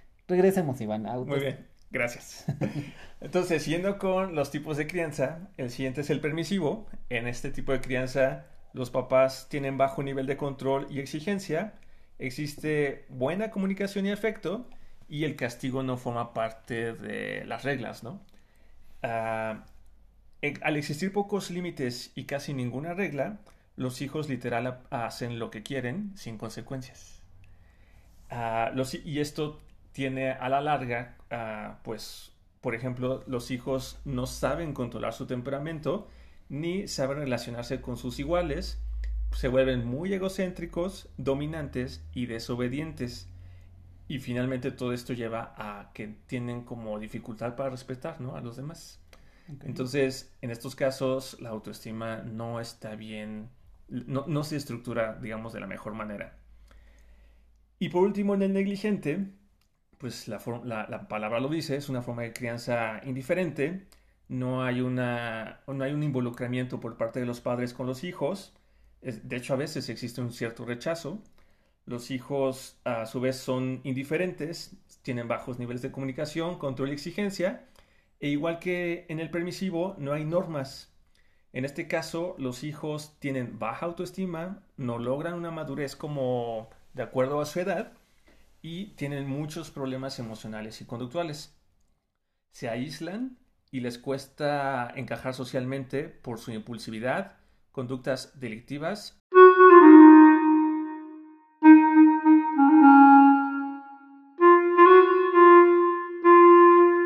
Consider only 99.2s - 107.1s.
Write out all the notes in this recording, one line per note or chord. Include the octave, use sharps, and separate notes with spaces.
F#4
F#4
F4
D#4
D#4
D#4
D#4
C#4
D#4
C#4
F4
F4
F#4
F4
F4